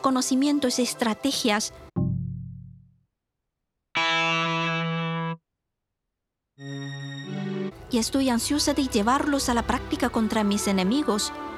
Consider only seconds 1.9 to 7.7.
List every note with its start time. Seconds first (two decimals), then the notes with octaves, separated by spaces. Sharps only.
1.96 G#1 G2 C3 F3
3.97 E3 E4
6.56 C#3 A#6
7.21 D3 G3 F#4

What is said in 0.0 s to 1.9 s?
conocimientos y estrategias